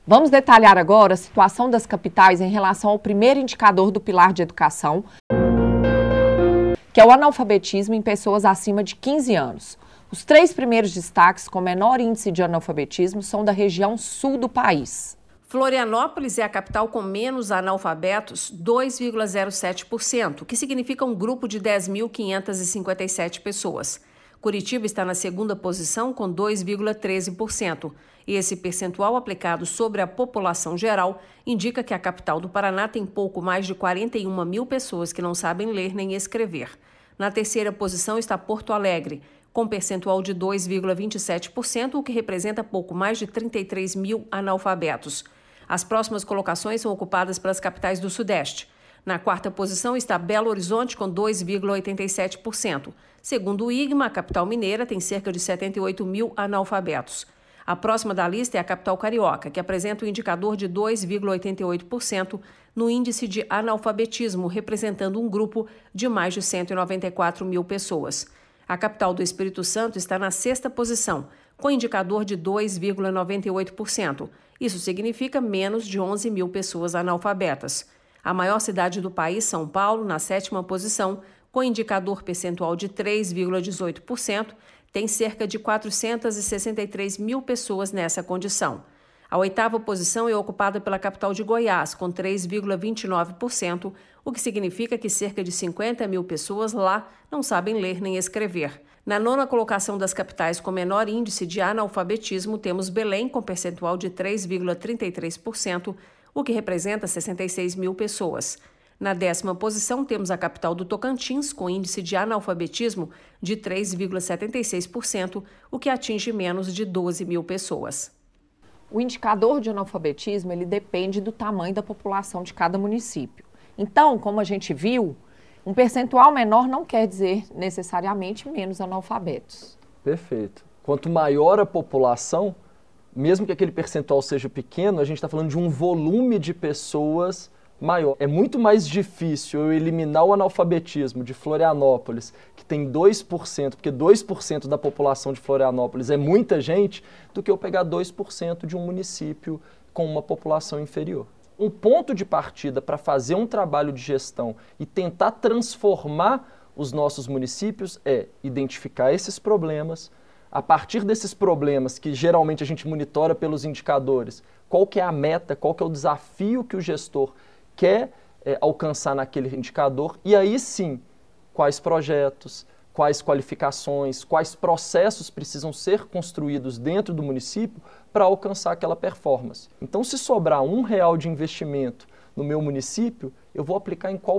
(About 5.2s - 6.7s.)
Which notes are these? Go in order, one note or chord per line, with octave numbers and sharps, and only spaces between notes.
A#1 A#2 F#3 A#3 C5
A#4
C5
C5
F4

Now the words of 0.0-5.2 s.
Vamos detalhar agora a situação das capitais em relação ao primeiro indicador do pilar de educação,